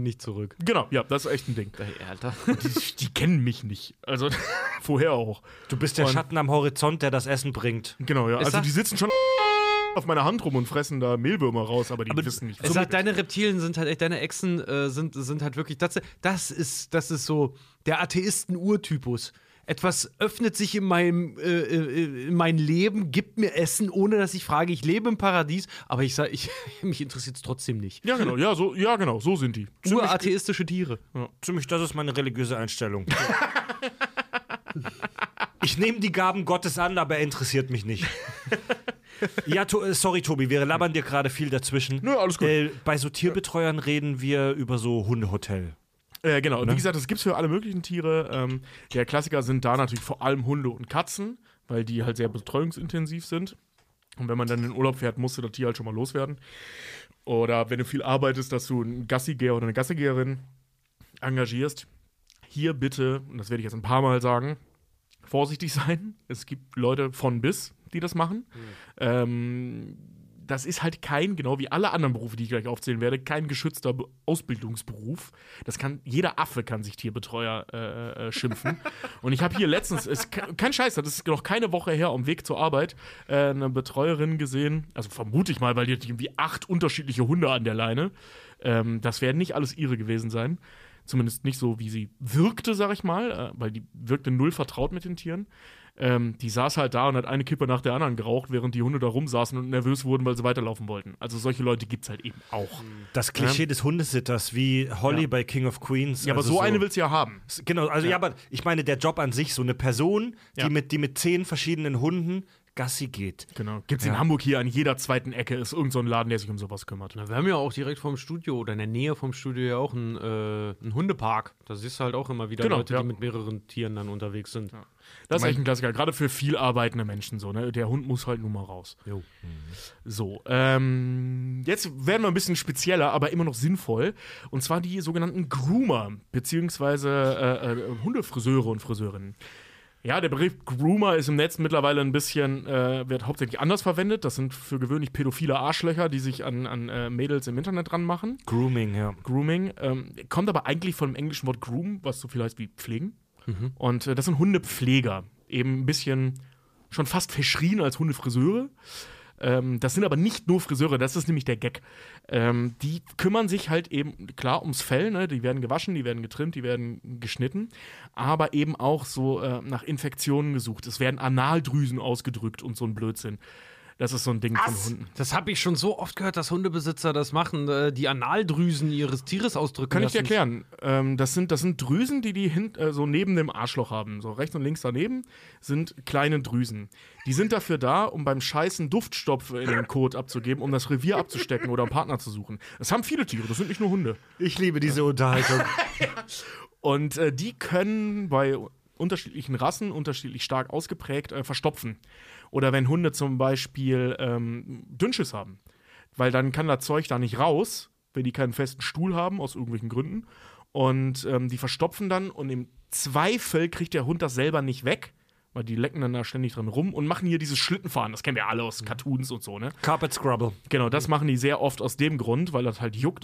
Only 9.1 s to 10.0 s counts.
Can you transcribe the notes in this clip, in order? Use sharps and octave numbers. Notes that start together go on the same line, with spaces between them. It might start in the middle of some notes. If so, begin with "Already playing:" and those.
Already playing: C5
G#4